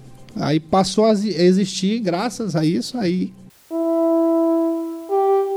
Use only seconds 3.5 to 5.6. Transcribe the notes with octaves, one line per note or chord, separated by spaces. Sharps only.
E4
G4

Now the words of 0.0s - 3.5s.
Aí passou a exi- existir graças a isso, aí